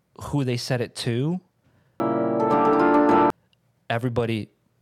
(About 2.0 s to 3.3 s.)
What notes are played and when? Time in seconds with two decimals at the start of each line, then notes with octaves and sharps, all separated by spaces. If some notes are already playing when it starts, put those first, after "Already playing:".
Already playing: A#2 C#3 G3 A#3 E4
2.40 A4
2.50 D3 G3 A#3 G4
2.65 A4
2.73 E4
2.79 F4
2.94 D4
3.09 A#2 G3 A#3 E4